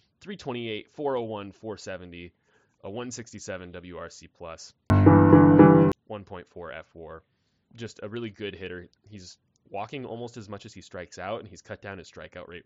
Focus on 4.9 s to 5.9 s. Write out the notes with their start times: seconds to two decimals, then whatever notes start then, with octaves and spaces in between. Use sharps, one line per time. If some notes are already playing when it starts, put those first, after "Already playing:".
Already playing: G1
5.06 G2 E3
5.33 D3 E3
5.58 E3 G3